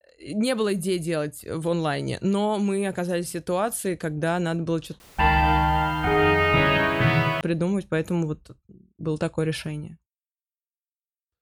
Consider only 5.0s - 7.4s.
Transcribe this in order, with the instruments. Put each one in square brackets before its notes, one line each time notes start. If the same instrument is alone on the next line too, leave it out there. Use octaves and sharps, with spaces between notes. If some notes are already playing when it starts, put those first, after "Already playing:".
[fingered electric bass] C#2 [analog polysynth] D#3 F5 G6 [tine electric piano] G5 A5 B5
[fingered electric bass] F2 [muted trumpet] D#4 [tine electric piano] G#4 F#5
[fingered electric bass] D3 G3 C#4 [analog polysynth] E4 B4 C#5
[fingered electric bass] B2 D#3 E3 [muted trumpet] B3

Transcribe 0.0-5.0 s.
не было идеи делать в онлайне, но мы оказались в ситуации, когда надо было что-то